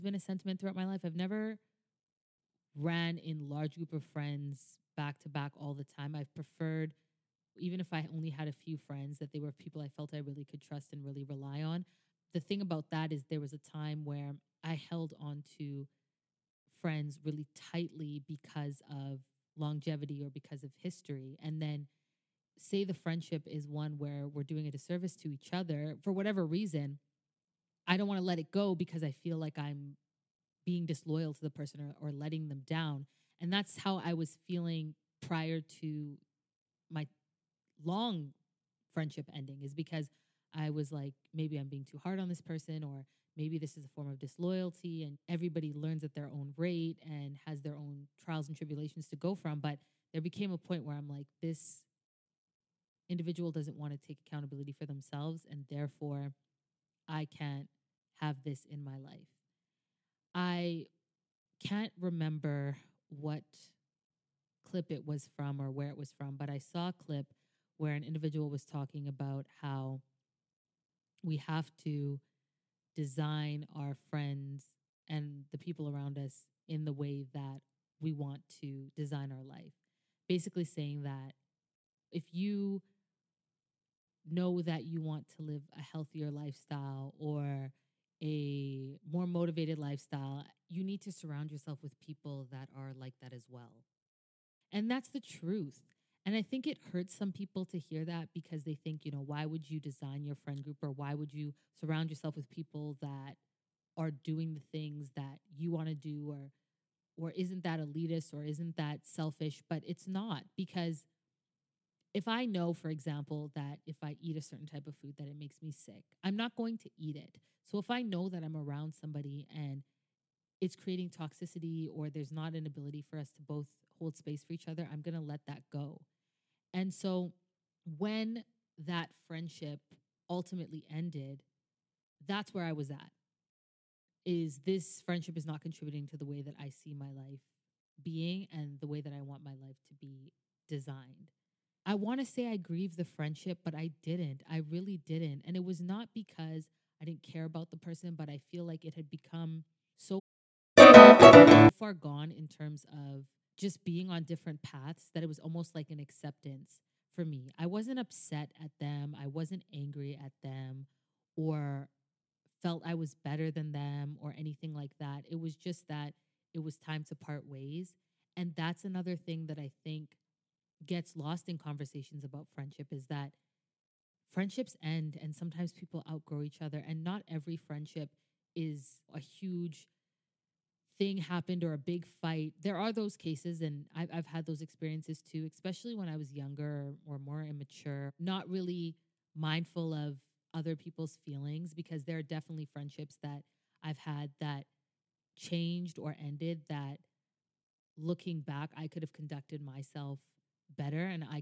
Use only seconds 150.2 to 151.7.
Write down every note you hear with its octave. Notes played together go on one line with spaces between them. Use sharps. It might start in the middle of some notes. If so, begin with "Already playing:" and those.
B3 C4 D#4 C#5 D5
G3 A3 B3 C5 D#5 E5
E2 B2 G#4 C#5 E5
C#3 E3 D4
A2 D3